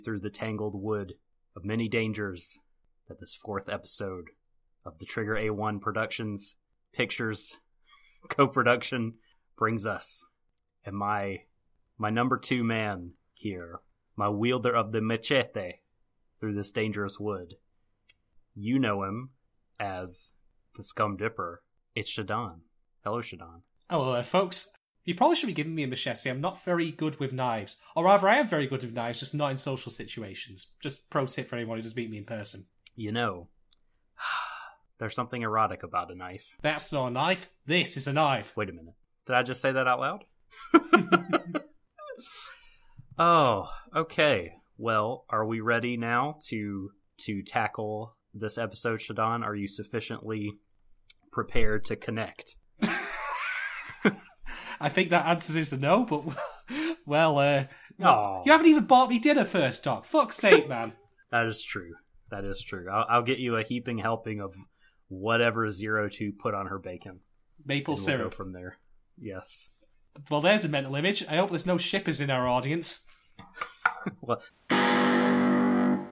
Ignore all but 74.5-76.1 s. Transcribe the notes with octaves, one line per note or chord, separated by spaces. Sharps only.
G2 B3 F4 G4 G#5 A#5